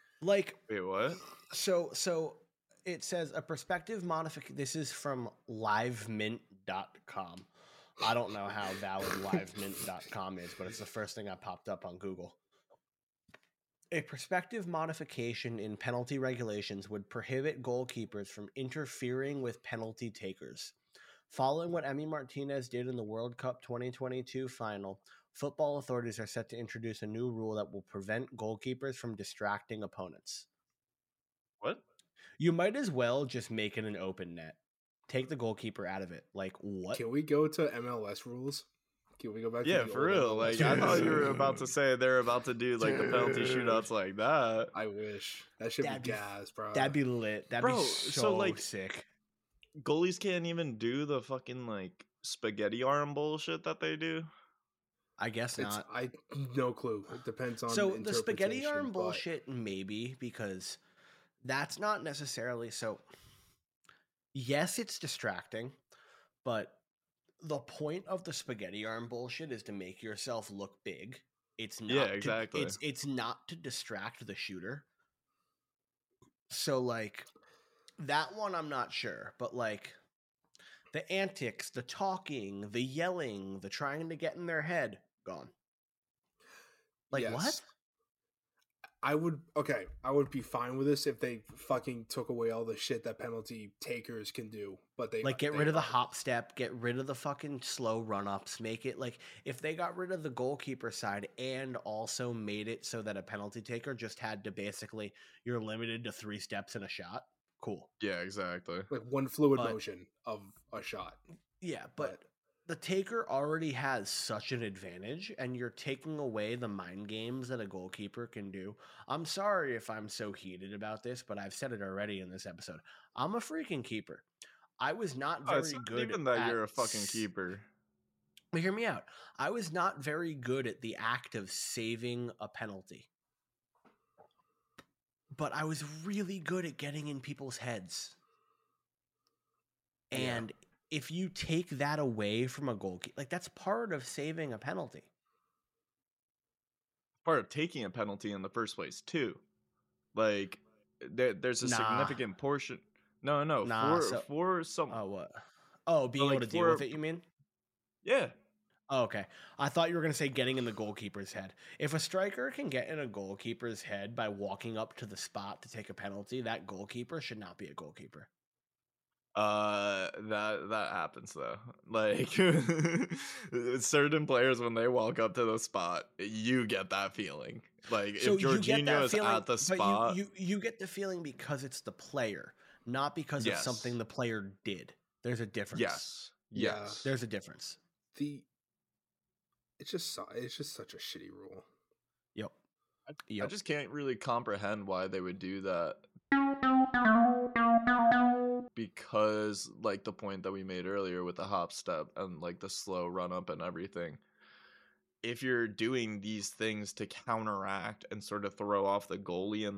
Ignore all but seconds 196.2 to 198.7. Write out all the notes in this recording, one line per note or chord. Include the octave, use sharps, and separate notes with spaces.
C#4
C4
B3
A3
A#3
B3
A#3
B3
A#3
B3